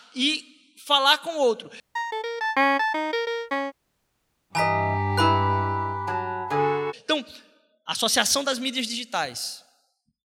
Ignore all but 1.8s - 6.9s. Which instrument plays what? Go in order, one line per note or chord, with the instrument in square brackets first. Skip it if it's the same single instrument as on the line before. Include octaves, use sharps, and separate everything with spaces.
[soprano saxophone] A#5
A4
A#4
A5
C#4
A5
D#4
A#4
A#4
C#4
[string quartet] G2 G4 [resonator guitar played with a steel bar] E3 D#5 [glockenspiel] G#5 A#5 B6
[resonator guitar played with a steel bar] G#3 E4 B4 [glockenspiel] B5 F#6
[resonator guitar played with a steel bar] F#3 A5
[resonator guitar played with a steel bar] D3 G#4 G#5 [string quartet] F#4 A4